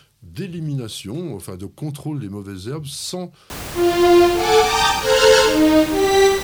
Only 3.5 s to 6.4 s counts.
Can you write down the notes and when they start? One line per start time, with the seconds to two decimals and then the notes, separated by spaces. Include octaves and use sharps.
3.72 F4
4.32 A4 F#5 G#5 D6
4.61 G5 A5 A#5 D6 D#6 G6
4.97 A4 C5 A#5 F6 F#6 G#6
5.42 D#4
5.88 G4 B6